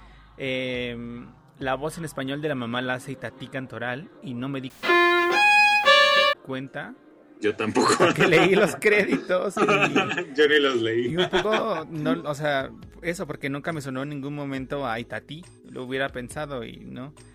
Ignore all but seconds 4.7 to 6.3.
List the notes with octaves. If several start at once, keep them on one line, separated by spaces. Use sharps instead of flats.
F4
G#5
C#5 D5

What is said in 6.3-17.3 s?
cuenta Yo tampoco. que leí los créditos y, Yo ni los leí. y un poco, no, o sea, eso porque nunca me sonó en ningún momento a Itatí, lo hubiera pensado y no.